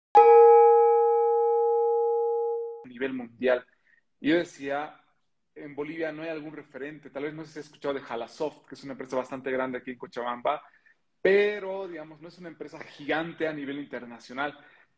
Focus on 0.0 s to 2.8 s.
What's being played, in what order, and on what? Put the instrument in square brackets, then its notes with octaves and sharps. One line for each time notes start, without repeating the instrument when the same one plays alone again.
[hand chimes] A#4 G#5